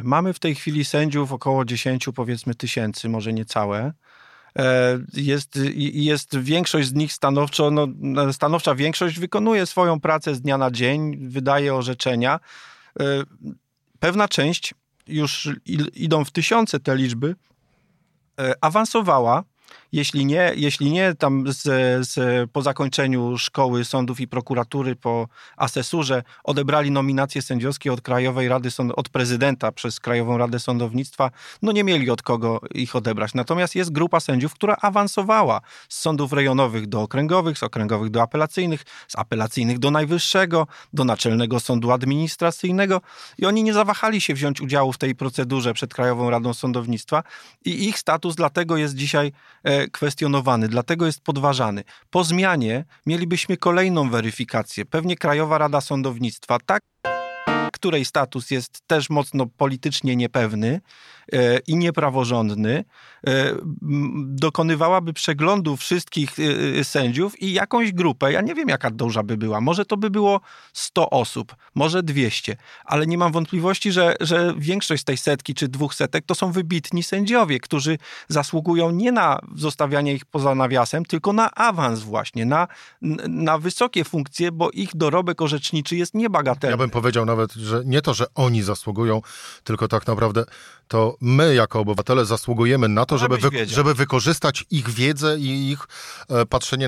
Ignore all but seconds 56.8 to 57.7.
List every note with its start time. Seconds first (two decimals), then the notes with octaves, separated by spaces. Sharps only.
57.05 C5 F5
57.47 D3 A#3 D#4